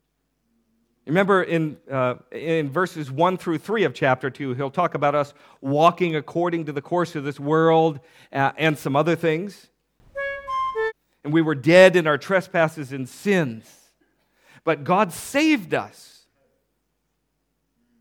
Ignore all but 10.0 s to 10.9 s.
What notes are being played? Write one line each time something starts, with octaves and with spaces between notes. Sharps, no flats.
C#5
C6
A4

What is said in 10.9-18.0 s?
And we were dead in our trespasses and sins. But God saved us.